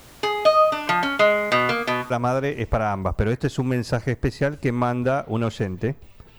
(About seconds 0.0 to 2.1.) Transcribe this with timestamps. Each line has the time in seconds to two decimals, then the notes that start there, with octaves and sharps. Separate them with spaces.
0.23 G#4
0.45 D#5
0.72 D4
0.89 F3
1.03 C#4
1.19 G#3
1.52 B2
1.69 A#3
1.87 B2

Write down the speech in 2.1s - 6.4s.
la madre es para ambas, pero este es un mensaje especial que manda un oyente,